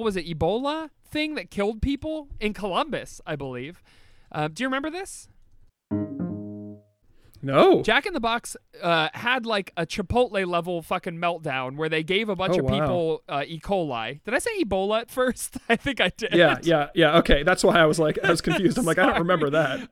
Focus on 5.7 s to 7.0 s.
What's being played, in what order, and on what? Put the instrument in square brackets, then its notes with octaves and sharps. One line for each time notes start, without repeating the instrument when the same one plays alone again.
[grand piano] G#2
D#3
C#3
F3
G#2